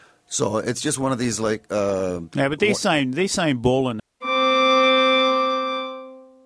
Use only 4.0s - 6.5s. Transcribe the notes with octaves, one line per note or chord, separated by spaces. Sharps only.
C4 D6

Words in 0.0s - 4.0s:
So it's just one of these like uh, yeah, but they signed they signed Bolland